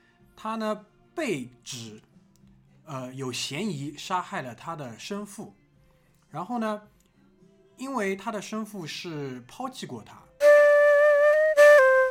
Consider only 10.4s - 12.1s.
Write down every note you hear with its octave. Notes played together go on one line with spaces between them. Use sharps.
D5
D#5
D5
C5